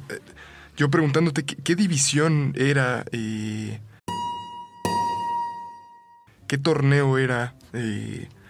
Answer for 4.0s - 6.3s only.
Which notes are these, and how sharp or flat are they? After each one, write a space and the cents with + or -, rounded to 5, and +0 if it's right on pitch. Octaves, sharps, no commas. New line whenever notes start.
A#5 +45
A#5 +25